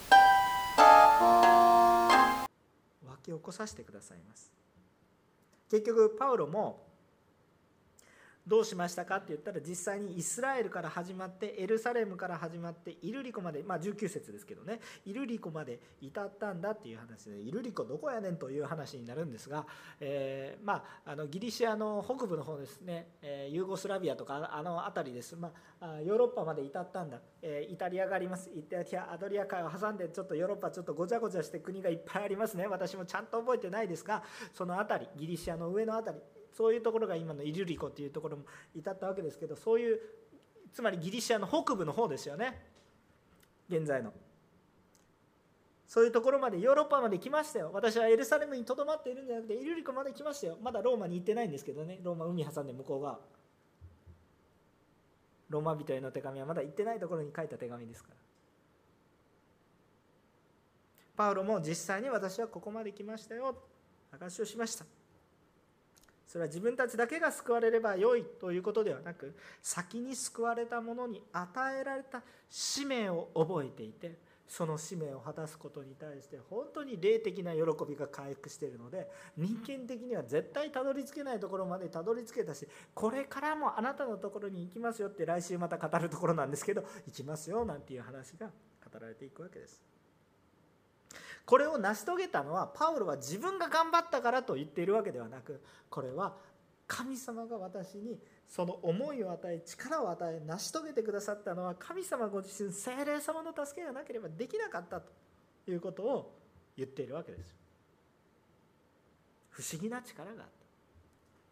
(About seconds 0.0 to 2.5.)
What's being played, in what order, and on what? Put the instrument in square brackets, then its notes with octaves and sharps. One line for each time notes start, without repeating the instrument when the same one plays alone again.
[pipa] G5 [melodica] B5
[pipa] D4 A4 [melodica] D#5 F5 G#5
[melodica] A#3 F4
[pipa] F#3
C4 G#4 C6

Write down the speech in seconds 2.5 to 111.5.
湧き起こさせてくださいます。結局パウロも どうしましたかって言ったら実際にイスラエルから始まってエルサレムから始まってイルリコまでまあ19節ですけどね。イルリコまで至ったんだっていう話でイルリコどこやねんという話になるんですが、え、まああのギリシアの北部の方ですね、えー、ユーゴスラビアとかあの辺りです、まあ、ヨーロッパまで至ったんだ、え、イタリアがあります。イタリアアドリア海を挟んでちょっとヨーロッパちょっとごちゃごちゃして国がいっぱいありますね。私もちゃんと覚えてないですがその辺りギリシアの上の辺りそういうところが今のイリュリコっていうところも至ったわけですけどそういうつまりギリシアの北部の方ですよね。現在の。そういうところまでヨーロッパまで来ましたよ。私はエルサレムにとどまっているんじゃなくてイリュリコまで来ましたよ。まだローマに行ってないんですけどね。ローマ海挟んで向こう側。ローマ人への手紙はまだ行ってないところに書いた手紙ですから。パウロも実際に私はここまで来ましたよ。証しをしました。それは自分たちだけが救われれば良いということではなく先に救われた者に与えられた使命を覚えていてその使命を果たすことに対して本当に霊的な喜びが回復しているので人間的には絶対たどり着けないところまでたどり着けたしこれからもあなたのところに行きますよって来週また語るところなんですけど行きますよなんていう話が語られていくわけです。これを成し遂げたのはパウロは自分が頑張ったからと言っているわけではなくこれは神様が私にその思いを与え力を与え成し遂げてくださったのは神様ご自身精霊様の助けがなければできなかったということを言っているわけです。不思議な力があった。